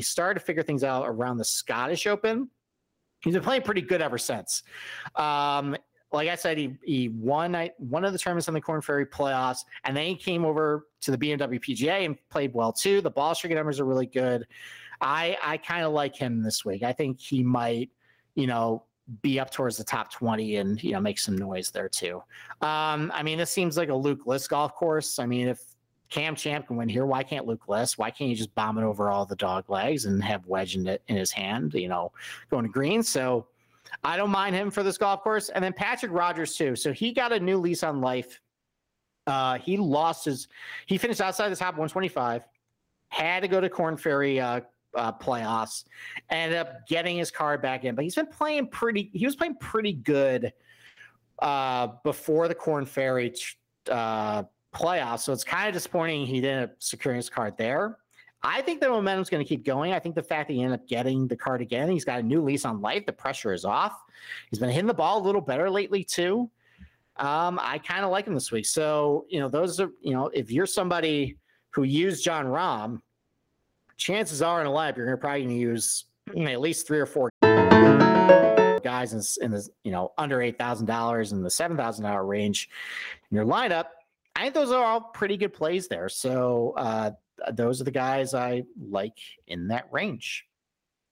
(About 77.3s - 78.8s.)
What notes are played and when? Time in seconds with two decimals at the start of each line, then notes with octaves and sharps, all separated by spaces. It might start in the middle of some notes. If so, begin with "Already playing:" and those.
77.42 A2 A4
77.57 F#2
77.71 A2 A3
77.82 E3
77.85 C#3
78.00 F#3 E4
78.15 F#3
78.29 E3 C#5
78.43 A3
78.57 F#3 A4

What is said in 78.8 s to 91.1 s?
guys in, in the you know under eight thousand dollars in the seven thousand dollar range in your lineup. I think those are all pretty good plays there. So uh, those are the guys I like in that range.